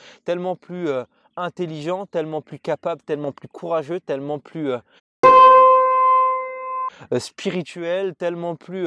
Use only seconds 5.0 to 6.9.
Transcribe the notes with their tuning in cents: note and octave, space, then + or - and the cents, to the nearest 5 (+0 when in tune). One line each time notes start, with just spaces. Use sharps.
C5 -20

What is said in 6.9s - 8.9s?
euh, spirituel, tellement plus...